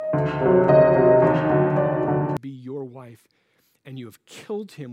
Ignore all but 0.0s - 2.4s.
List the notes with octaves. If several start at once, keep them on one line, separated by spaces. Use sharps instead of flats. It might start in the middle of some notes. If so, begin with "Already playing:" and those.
Already playing: D#5
D2
C3 F#3
D2 D#5
C3 F#3
D#2
D3 F#3
D#2 D5
D3 F#3